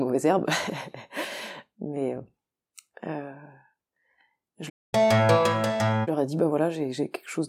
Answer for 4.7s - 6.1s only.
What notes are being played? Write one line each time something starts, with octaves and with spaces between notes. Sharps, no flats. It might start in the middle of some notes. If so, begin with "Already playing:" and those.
A3
A2
E3
A2
A3
A2